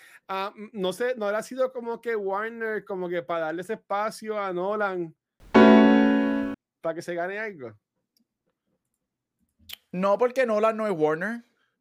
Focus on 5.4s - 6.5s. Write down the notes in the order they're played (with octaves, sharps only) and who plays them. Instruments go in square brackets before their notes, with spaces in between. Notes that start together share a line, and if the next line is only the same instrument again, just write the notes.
[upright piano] A3 C#4 F#4 B4